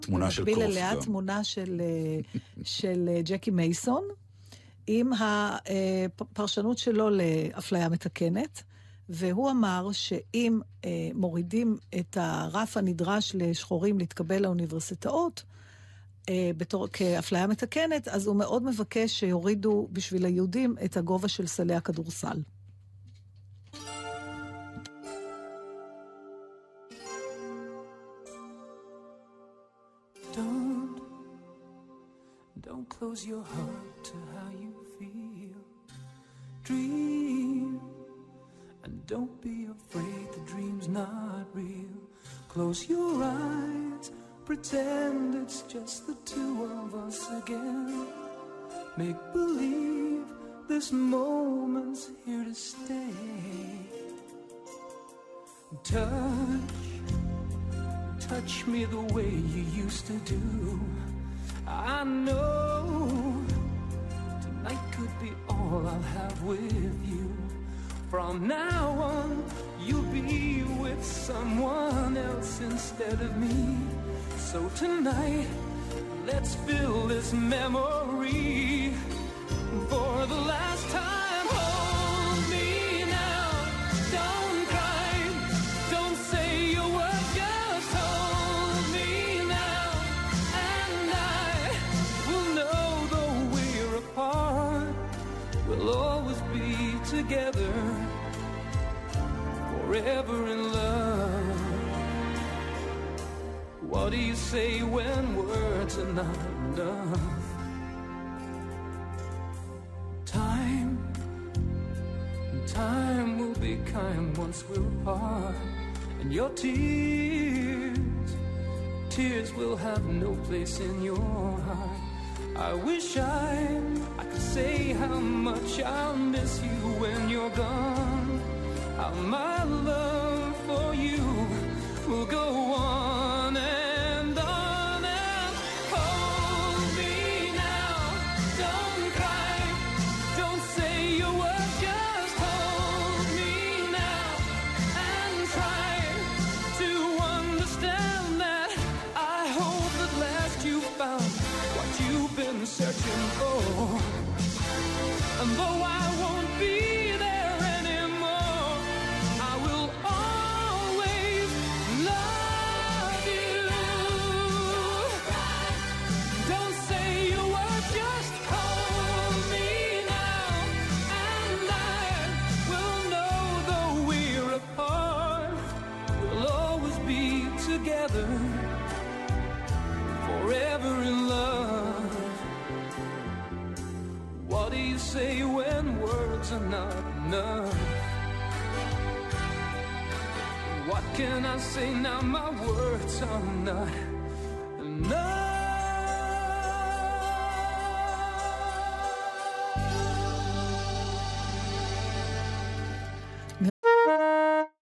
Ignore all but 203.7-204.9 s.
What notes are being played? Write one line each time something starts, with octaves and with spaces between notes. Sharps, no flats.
A#4
A#4
D#4
D#4